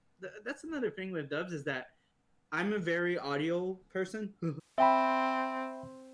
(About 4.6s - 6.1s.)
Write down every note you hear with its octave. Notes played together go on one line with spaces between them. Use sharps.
C4 E5 G5 B5